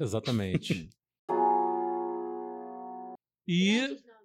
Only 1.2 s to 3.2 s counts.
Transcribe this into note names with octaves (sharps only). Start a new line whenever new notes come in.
F#3 B3 F4 G#4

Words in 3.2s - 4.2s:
E